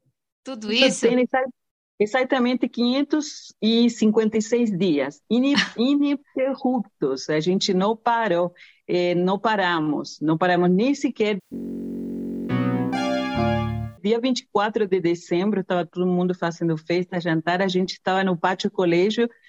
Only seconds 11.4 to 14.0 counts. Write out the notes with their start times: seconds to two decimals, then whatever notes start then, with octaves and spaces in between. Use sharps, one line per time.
11.52 F#1
12.49 C2 B2 F#3 B3
12.93 D5 F5 G5 G#5
13.35 D2 A2 F4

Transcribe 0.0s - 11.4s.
Tudo isso? Tem exatamente 556 dias, ininterruptos. A gente não parou, eh, não paramos, não paramos nem sequer.